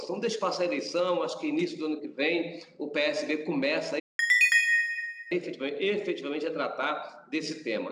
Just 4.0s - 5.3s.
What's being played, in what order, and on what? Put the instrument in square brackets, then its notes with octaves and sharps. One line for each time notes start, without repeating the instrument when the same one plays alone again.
[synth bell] A#6
B6
D#7
A#6